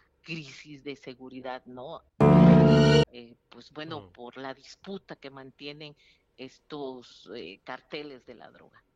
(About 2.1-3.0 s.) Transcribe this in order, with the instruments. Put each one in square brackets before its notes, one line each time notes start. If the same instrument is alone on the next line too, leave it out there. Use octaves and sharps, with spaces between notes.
[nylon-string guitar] D2 [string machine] F3 A#3
[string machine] A#4 F6 F#6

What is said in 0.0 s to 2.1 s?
crisis de seguridad, ¿no?